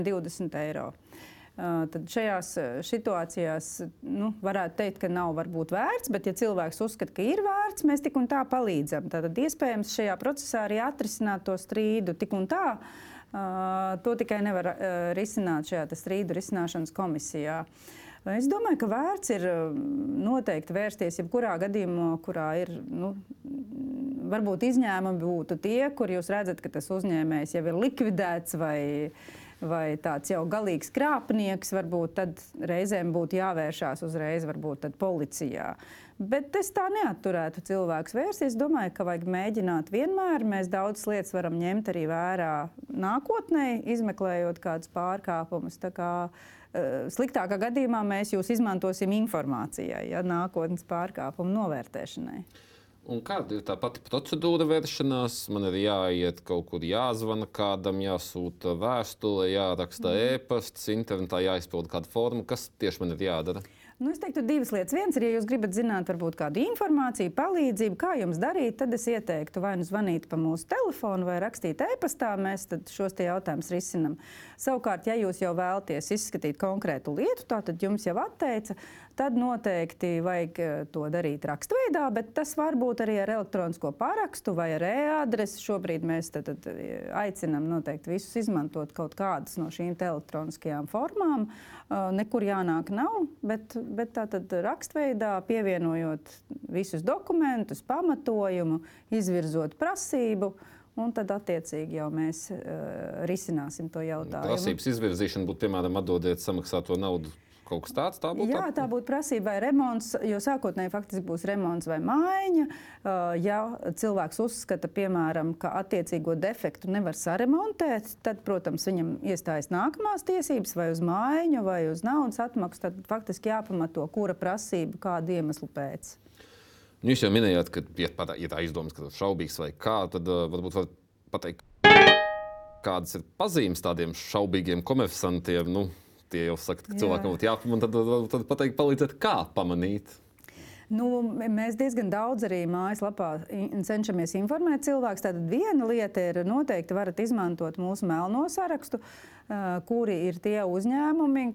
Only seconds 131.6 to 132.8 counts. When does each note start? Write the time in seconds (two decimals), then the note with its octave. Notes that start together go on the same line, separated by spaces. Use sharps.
131.84 G#4
131.90 A4
131.96 G4
132.01 G#5
132.07 D#5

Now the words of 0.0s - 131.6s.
20 eiro. Uh, tad šajās situācijās nu, varētu teikt, ka nav varbūt vērts, bet, ja cilvēks uzskata, ka ir vērts, mēs tik un tā palīdzam. Tad iespējams šajā procesā arī atrisināt to strīdu tik un tā. To tikai nevar risināt šajā strīdu risināšanas komisijā. Es domāju, ka vērts ir noteikti vērsties jebkurā gadījumā, kurā ir. Nu, varbūt izņēmumi būtu tie, kur jūs redzat, ka tas uzņēmējs jau ir likvidēts vai vai tāds jau galīgs krāpnieks, varbūt tad reizēm būtu jāvēršās uzreiz varbūt policijā. Bet es tā neatturētu cilvēku vērsties. Es domāju, ka vajag mēģināt vienmēr. Mēs daudzas lietas varam ņemt arī vērā nākotnē, izmeklējot kādus pārkāpumus. Kā, uh, sliktākā gadījumā mēs jūs izmantosim informācijai, ja nākotnes pārkāpumu novērtēšanai. Un kāda ir tā pati procedūra vēršanās? Man ir jāiet kaut kur, jāzvana kādam, jāsūta vēstule, jāraksta mm. e-pasts, internetā jāizpild kāda forma. Kas tieši man ir jādara? Nu, es teiktu, divas lietas. Viens ir, ja jūs gribat zināt, varbūt kādu informāciju, palīdzību, kā jums darīt, tad es ieteiktu vai nu zvanīt pa mūsu telefonu, vai rakstīt e-pastā. Mēs šos jautājumus risinām. Savukārt, ja jūs jau vēlaties izskatīt konkrētu lietu, tad jums jau atteica, tad noteikti vajag eh, to darīt rakstveidā, bet tas var būt arī ar elektronisko parakstu vai ar e-adresi. Šobrīd mēs tad, tad eh, aicinām noteikti visus izmantot kaut kādas no šīm elektroniskajām formām. Uh, nekur jānāk nav, bet bet tātad rakstveidā pievienojot visus dokumentus, pamatojumu, izvirzot prasību. Un tad, attiecīgi, jau mēs uh, risināsim to jautājumu. Prasības izvirzīšana būtu, piemēram, atdodiet samaksāto naudu Kaut kas tāds tā būtu. Jā, tā būtu prasība vai remonts, jo sākotnēji faktiski būs remonts vai. Uh, ja cilvēks uzskata, piemēram, ka attiecīgo defektu nevar saremontēt, tad, protams, viņam iestājas nākamās tiesības vai uz maiņu vai uz naudas atmaksu. Tad faktiski jāpamato, kura prasība, kādu iemeslu pēc. Nu, jūs jau minējāt, ka, ja, ja tā izdomas, ka tas ir šaubīgs vai kā, tad varbūt var pateikt,